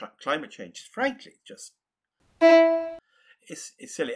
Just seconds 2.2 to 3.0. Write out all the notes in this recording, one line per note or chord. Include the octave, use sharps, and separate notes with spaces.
E4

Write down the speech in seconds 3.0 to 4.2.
it's, it's silly.